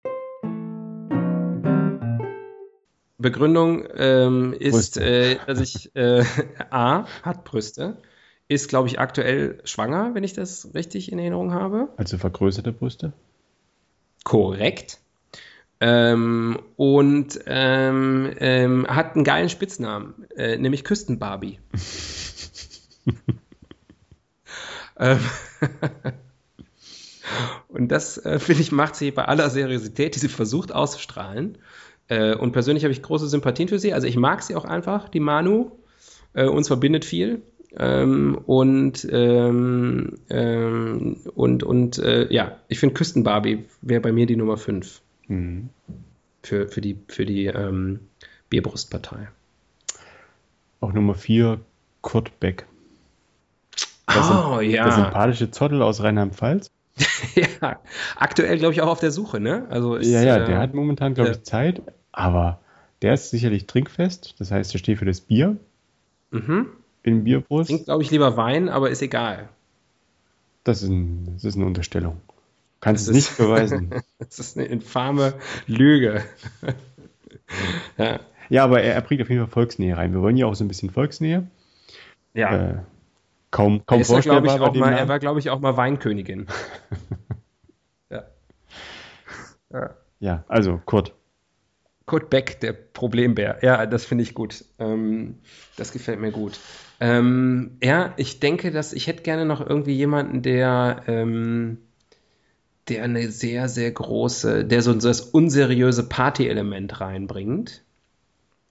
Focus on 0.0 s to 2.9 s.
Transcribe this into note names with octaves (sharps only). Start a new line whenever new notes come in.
C5
E3 A3
B2 F3 B3 C#4 D#4
D#3 F#3 G3 A#3 C4
A#2
G4 A4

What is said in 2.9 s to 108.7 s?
Begründung ähm, ist, äh, dass ich äh, A hat Brüste, ist glaube ich aktuell schwanger, wenn ich das richtig in Erinnerung habe. Also vergrößerte Brüste? Korrekt. Ähm, und ähm, ähm, hat einen geilen Spitznamen, äh, nämlich Küstenbarbie. ähm, und das, äh, finde ich, macht sie bei aller Seriosität, die sie versucht auszustrahlen, äh, und persönlich habe ich große Sympathien für sie. Also ich mag sie auch einfach, die Manu. Äh, uns verbindet viel. Ähm, und ähm, ähm, und, und äh, ja, ich finde Küstenbarbie wäre bei mir die Nummer 5 mhm. für, für die, für die ähm, Bierbrustpartei. Auch Nummer 4, Kurt Beck. Das oh, sind, ja. Der sympathische Zottel aus Rheinland-Pfalz. ja, aktuell glaube ich auch auf der Suche, ne? Also ist, ja, ja, der äh, hat momentan, glaube ich, Zeit, aber der ist sicherlich trinkfest, das heißt, der steht für das Bier. Mhm. In Bierbrust. Trinkt, glaube ich, lieber Wein, aber ist egal. Das ist, ein, das ist eine Unterstellung. Kannst es nicht beweisen. das ist eine infame Lüge. ja. ja, aber er, er, bringt auf jeden Fall Volksnähe rein. Wir wollen ja auch so ein bisschen Volksnähe. Ja. Äh, kaum kaum vorstellbar. Er, mal, er war, glaube ich, auch mal Weinkönigin. ja. ja. Ja, also Kurt. Kurt Beck, der Problembär. Ja, das finde ich gut. Ähm, das gefällt mir gut. Ähm, ja, ich denke, dass ich hätte gerne noch irgendwie jemanden, der, ähm, der eine sehr, sehr große, der so das unseriöse Party-Element reinbringt.